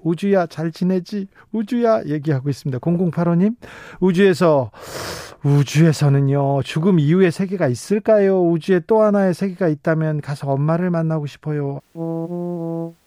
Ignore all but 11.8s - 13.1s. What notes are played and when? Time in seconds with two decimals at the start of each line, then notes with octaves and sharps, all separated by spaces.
11.96 E3
12.28 F3
12.57 E3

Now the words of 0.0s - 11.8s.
우주야, 잘 지내지? 우주야, 얘기하고 있습니다. 0085님, 우주에서, 우주에서는요, 죽음 이후의 세계가 있을까요? 우주에 또 하나의 세계가 있다면 가서 엄마를 만나고 싶어요.